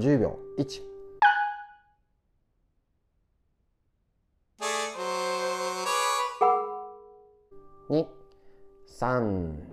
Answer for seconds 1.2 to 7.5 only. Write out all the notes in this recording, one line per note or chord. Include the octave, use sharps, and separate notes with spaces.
G#5 F#6
A3 G#4 D5
F#3 C5
G#4 B4 C#5 D6
G#4 A#4 F#5 B5 E6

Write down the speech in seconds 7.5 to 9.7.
2 3